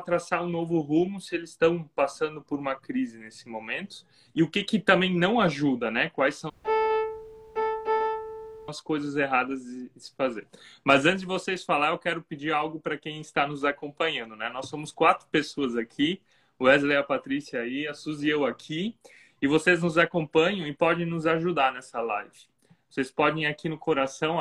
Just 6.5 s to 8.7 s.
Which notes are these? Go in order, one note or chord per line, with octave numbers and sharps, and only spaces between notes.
A4
A4
A4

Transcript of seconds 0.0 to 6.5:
traçar um novo rumo se eles estão passando por uma crise nesse momento? E o que, que também não ajuda, né? Quais são